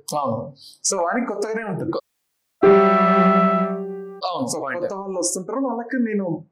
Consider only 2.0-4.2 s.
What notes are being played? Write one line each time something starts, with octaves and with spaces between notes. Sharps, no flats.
F#3 G3 G4 E5